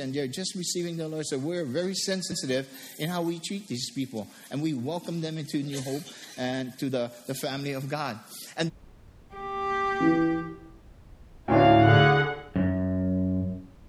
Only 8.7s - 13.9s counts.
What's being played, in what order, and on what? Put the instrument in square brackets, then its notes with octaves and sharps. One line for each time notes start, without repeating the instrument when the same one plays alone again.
[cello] G4
[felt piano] E3
[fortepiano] D2 C#4 D4 [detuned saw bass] A2 [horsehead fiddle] E4 F5
[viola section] D3 G#4 F#5
[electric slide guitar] F#2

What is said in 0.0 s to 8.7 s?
and they're just receiving the Lord. So we're very sensitive in how we treat these people. And we welcome them into New Hope and to the, the family of God. And